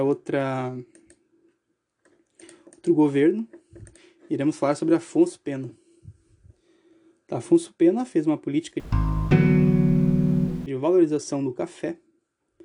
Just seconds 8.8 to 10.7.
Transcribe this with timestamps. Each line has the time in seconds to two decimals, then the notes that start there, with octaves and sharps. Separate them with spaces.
8.92 G#1
9.31 D3 E3 F#3 B3